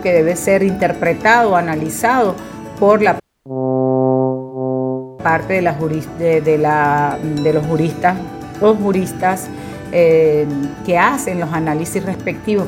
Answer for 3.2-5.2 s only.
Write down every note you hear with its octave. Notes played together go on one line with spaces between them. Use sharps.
C3
C3